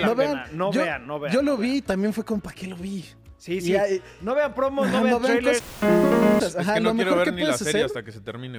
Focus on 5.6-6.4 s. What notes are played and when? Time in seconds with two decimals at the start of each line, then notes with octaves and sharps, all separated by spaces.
5.82 G#3
5.88 F3
6.03 C#4
6.12 A#3
6.22 G#3